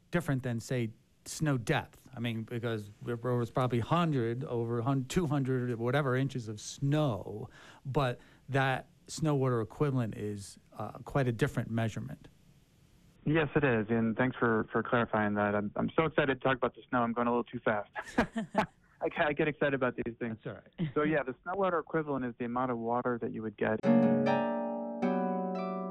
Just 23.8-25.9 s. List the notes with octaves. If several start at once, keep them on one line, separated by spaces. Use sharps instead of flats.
C#3 F#3 A3 A#3 D4
G#2
D5 E5 G5 G#5 A#5
F#3 B3 E4 F#4 G4
E5 D6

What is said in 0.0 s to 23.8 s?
different than, say, snow depth. I mean, because there was probably 100 over 200, whatever inches of snow, but that snow water equivalent is uh, quite a different measurement. Yes, it is, and thanks for, for clarifying that. I'm, I'm so excited to talk about the snow. I'm going a little too fast. I, get- I get excited about these things. That's all right. So yeah, the snow water equivalent is the amount of water that you would get